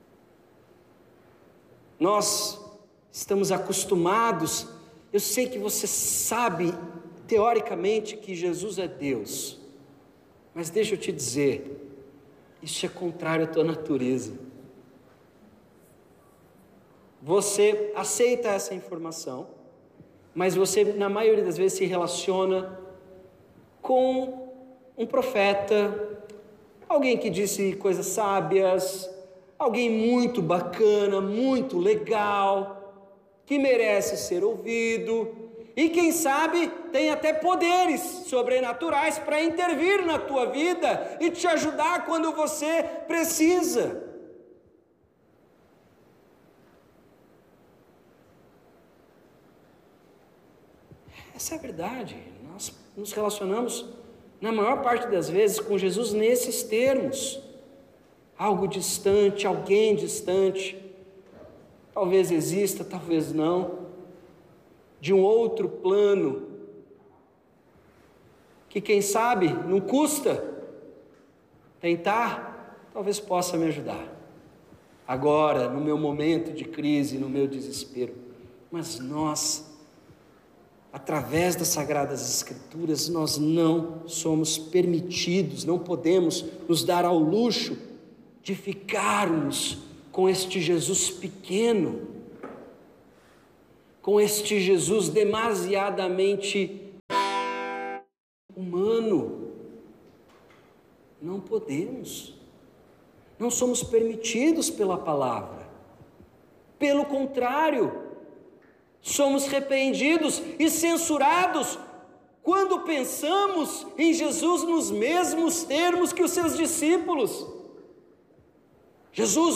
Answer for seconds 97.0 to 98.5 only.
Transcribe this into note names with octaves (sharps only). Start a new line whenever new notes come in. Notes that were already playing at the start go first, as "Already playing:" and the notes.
G3 B3 E4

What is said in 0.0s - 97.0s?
Nós estamos acostumados, eu sei que você sabe teoricamente que Jesus é Deus, mas deixa eu te dizer, isso é contrário à tua natureza. Você aceita essa informação, mas você, na maioria das vezes, se relaciona com um profeta, alguém que disse coisas sábias, alguém muito bacana, muito legal, que merece ser ouvido. E quem sabe tem até poderes sobrenaturais para intervir na tua vida e te ajudar quando você precisa. Essa é a verdade. Nos relacionamos, na maior parte das vezes, com Jesus nesses termos. Algo distante, alguém distante. Talvez exista, talvez não. De um outro plano. Que quem sabe não custa tentar, talvez possa me ajudar. Agora, no meu momento de crise, no meu desespero. Mas nós, através das Sagradas Escrituras, nós não somos permitidos, não podemos nos dar ao luxo de ficarmos com este Jesus pequeno, com este Jesus demasiadamente